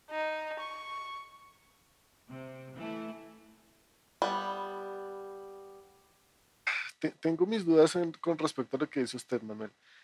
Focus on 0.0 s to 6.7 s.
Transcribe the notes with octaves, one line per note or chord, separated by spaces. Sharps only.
D#4
C#6
C3
E3 A3 E4
G3 B3